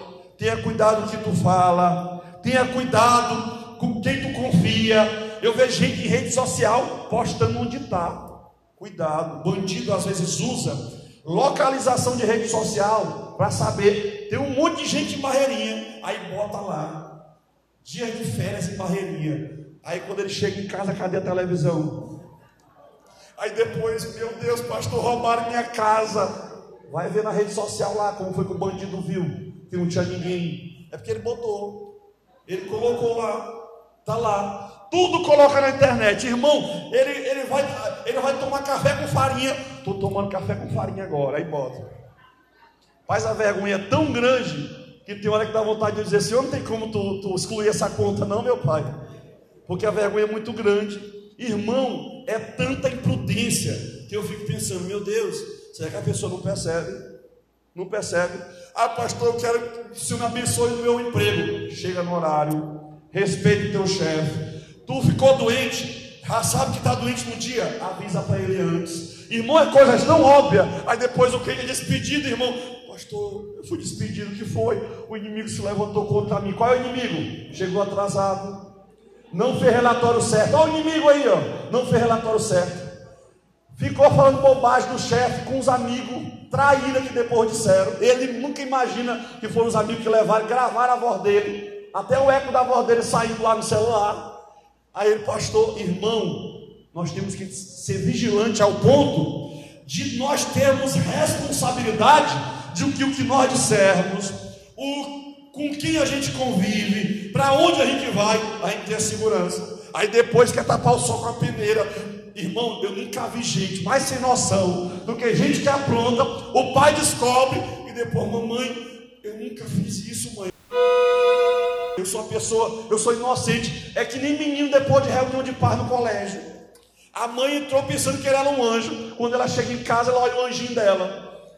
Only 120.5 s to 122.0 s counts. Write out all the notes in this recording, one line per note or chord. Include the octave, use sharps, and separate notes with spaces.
B4 F5 D#6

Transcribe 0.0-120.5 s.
Tenha cuidado com que tu fala. Tenha cuidado com quem tu confia. Eu vejo gente em rede social postando onde está. Cuidado, bandido às vezes usa localização de rede social para saber. Tem um monte de gente em Barreirinha, aí bota lá, dia de férias em Barreirinha. Aí quando ele chega em casa, cadê a televisão? Aí depois, meu Deus, pastor, roubaram minha casa. Vai ver na rede social lá como foi que o bandido viu que não tinha ninguém. É porque ele botou, ele colocou lá. Está lá. Tudo coloca na internet. Irmão, ele, ele, vai, ele vai tomar café com farinha. Estou tomando café com farinha agora. Aí bota. Faz a vergonha tão grande que tem hora que dá vontade de dizer assim: não tem como tu, tu excluir essa conta, não, meu pai. Porque a vergonha é muito grande. Irmão, é tanta imprudência que eu fico pensando: meu Deus, será que a pessoa não percebe? Não percebe? Ah, pastor, eu quero que o Senhor me abençoe no meu emprego. Chega no horário, respeite o teu chefe. Tu ficou doente, já sabe que está doente no dia, avisa para ele antes. Irmão, é coisa tão óbvia. Aí depois o que é despedido, irmão. Pastor, eu fui despedido, o que foi? O inimigo se levantou contra mim. Qual é o inimigo? Chegou atrasado. Não fez relatório certo. Olha o inimigo aí, ó. Não fez relatório certo. Ficou falando bobagem do chefe com os amigos, traíra que depois disseram. Ele nunca imagina que foram os amigos que levaram, gravaram a voz dele até o eco da voz dele saindo lá no celular. Aí ele, pastor, irmão, nós temos que ser vigilantes ao ponto de nós termos responsabilidade de que, o que nós dissermos, o, com quem a gente convive, para onde a gente vai, a gente ter segurança. Aí depois quer tapar o sol com a peneira. Irmão, eu nunca vi gente mais sem noção do que gente que apronta. O pai descobre e depois, mamãe, eu nunca fiz isso, mãe.